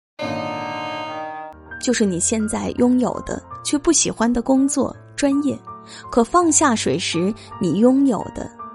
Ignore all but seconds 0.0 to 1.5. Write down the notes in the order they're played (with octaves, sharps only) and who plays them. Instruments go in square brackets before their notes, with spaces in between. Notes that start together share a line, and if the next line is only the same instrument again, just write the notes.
[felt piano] G#1 A#2 C#5 [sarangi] D3 [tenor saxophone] D#4
[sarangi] D#3